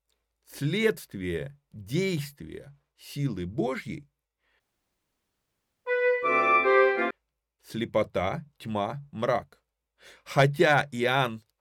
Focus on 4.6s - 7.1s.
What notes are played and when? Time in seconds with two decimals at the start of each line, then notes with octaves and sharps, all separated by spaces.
5.87 B4
6.23 D2 C4 F4 E5 D6
6.64 G4 C5
6.96 E3 A#3 C#4 F4